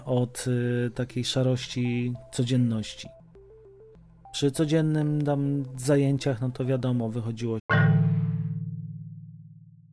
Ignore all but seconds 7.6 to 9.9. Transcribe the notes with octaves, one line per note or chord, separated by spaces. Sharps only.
A2 D3 E3 G3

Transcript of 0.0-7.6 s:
od y, takiej szarości codzienności. Przy codziennym tam zajęciach, no to wiadomo, wychodziło